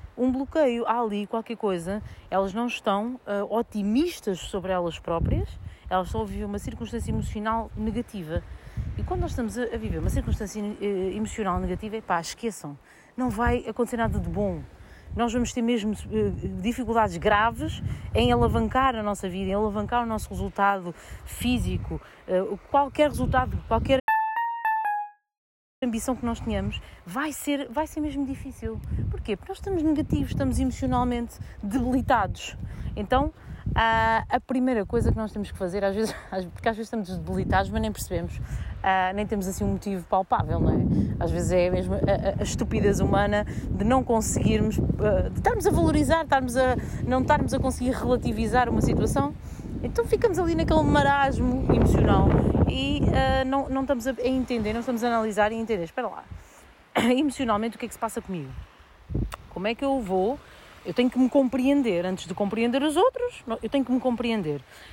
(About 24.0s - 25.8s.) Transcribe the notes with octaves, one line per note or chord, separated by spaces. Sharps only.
A5
A#5
A5
G#5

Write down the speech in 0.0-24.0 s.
um bloqueio, há ali qualquer coisa, elas não estão uh, otimistas sobre elas próprias, elas estão a viver uma circunstância emocional negativa. E quando nós estamos a, a viver uma circunstância uh, emocional negativa, é pá, esqueçam, não vai acontecer nada de bom nós vamos ter mesmo uh, dificuldades graves em alavancar a nossa vida, em alavancar o nosso resultado físico, uh, qualquer resultado, qualquer